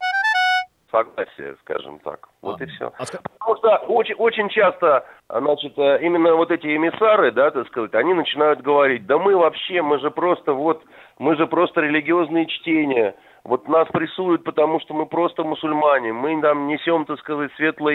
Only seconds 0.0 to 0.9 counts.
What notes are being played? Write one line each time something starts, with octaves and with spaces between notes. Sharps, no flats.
F#5
G5
A5
F#5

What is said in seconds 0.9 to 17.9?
согласия, скажем так. Вот и все. А Потому что очень, очень часто, значит, э, именно вот эти эмиссары, да, так сказать, они начинают говорить, да мы вообще, мы же просто вот, мы же просто религиозные чтения, вот нас прессуют, потому что мы просто мусульмане, мы там несем, так сказать, светлое